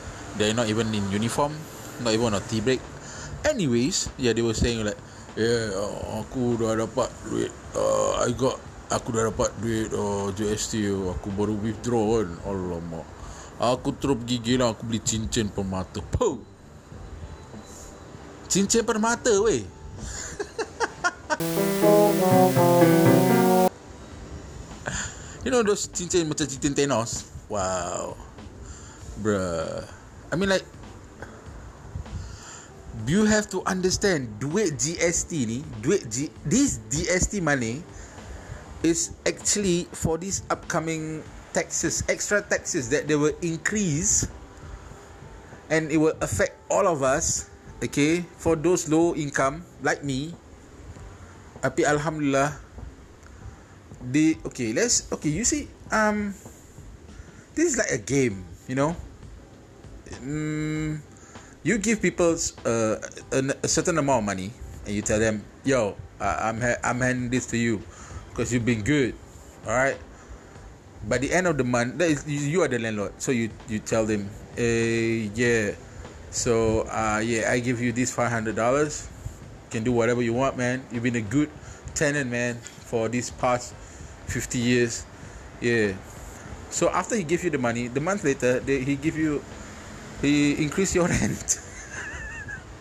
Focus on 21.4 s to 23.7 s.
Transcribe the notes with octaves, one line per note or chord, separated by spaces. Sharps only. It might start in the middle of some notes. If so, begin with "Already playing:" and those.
Already playing: E3
G3
E3 G#3
G3
F#3
C3
C3 F3
E3
F#3
C3
A#3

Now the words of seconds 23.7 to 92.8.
You know those cincin macam cincin Thanos Wow. Bruh. I mean like You have to understand Duit GST ni Duit G, This GST money Is actually For these upcoming Taxes Extra taxes That they will increase and it will affect all of us okay for those low income like me tapi alhamdulillah the okay let's okay you see um this is like a game you know um, you give people uh, a, a certain amount of money and you tell them yo I'm ha- I'm handing this to you because you've been good all right by the end of the month that is, you are the landlord so you you tell them uh, yeah. So uh, yeah, I give you this five hundred dollars. Can do whatever you want, man. You've been a good tenant, man, for these past fifty years. Yeah. So after he give you the money, the month later, they, he give you, he increase your rent.